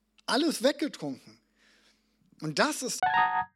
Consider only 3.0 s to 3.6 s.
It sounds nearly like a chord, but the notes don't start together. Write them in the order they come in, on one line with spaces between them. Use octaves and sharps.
F#5 A5 G#6 A#5 D#6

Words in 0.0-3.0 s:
alles weggetrunken. Und das ist